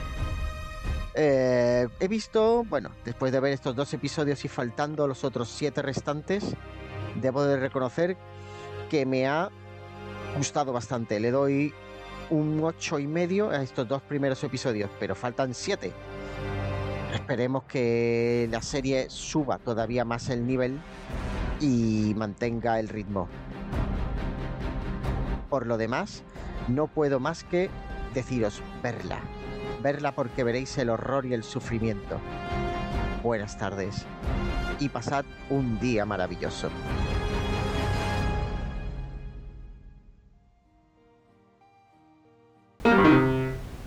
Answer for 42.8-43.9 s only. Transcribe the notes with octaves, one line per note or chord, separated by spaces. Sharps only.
A#3
G3
G2
D#3
C3